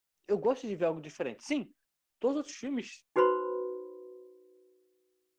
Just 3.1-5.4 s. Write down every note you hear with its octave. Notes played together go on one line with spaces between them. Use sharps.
D#4 F#4 B4 C5 B5 C6